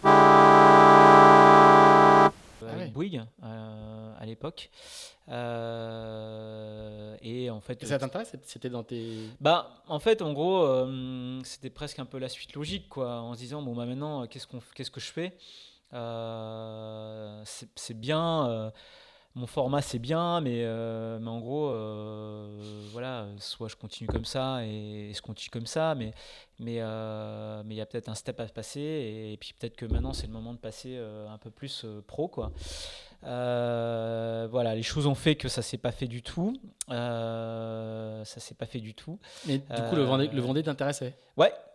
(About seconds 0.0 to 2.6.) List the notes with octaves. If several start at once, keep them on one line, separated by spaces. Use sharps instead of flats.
D3 G#3 E4 G4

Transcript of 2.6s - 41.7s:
ah Bouygues euh, à l'époque. et en fait. ça t'intéresse C'était dans tes. Bah, en fait, en gros, c'était presque un peu la suite logique, quoi, en se disant bon, bah maintenant, qu'est-ce, qu'on, qu'est-ce que je fais? C'est, bien mon format c'est bien, mais, euh, mais en gros, euh, voilà, soit je continue comme ça et, je continue comme ça, mais mais euh, mais il y a peut-être un step à passer et, puis peut-être que maintenant c'est le moment de passer un peu plus pro quoi. voilà, les choses ont fait que ça s'est pas fait du tout. ça s'est pas fait du tout. Mais du coup, le Vendée, le Vendée t'intéressait? Ouais,